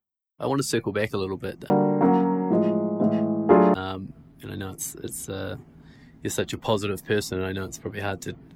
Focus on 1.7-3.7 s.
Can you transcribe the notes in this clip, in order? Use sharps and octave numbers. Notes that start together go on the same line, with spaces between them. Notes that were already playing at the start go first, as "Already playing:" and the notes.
Already playing: D3 G3 A#3 D4 F#4
F#3 A#3 C#4 F#4
A2 F3 G#3
A2 E3 G#3
F#3 A3 D4 F4 G#4